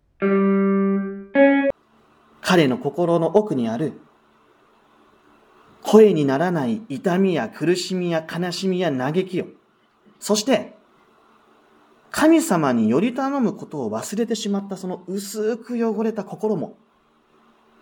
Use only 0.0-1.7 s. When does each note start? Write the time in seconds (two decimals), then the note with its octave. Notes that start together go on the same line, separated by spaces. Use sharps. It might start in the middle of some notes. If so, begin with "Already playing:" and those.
0.22 G3
1.35 C#4